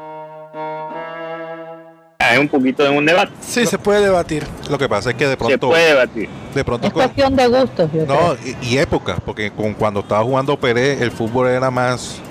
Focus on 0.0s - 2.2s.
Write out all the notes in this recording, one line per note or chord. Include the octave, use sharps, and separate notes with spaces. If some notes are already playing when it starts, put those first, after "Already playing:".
Already playing: D#3
D#3
E3